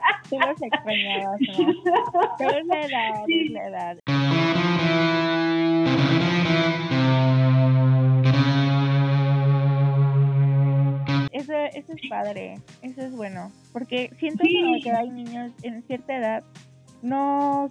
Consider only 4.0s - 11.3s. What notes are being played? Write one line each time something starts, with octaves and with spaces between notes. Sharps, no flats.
C#3
E3
F3
E3
C3
C#3
E3
F3
E3
C3
C3
C#3
C#3